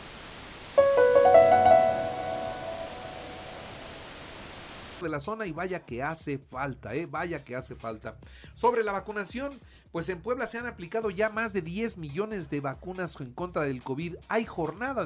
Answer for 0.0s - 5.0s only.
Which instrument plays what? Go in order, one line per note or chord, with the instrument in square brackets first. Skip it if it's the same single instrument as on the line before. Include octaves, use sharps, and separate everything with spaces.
[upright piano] C#5
B4
C#5
F#5
E5
F#5
F#5
E5